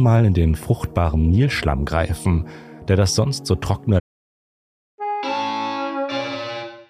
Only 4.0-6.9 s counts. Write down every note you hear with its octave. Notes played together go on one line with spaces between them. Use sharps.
G#4
C#4 E4 A5
F4 D5